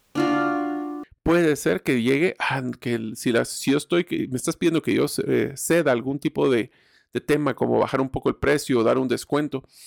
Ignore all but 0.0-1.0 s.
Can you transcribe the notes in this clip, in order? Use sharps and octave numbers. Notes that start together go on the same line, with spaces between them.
D4 F4 F#4